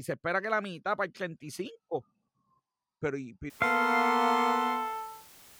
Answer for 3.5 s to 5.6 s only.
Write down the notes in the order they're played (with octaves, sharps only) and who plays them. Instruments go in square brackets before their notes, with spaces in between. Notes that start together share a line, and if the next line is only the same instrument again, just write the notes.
[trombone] A#3 [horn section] B3 C6 [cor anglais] A4 [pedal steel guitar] F5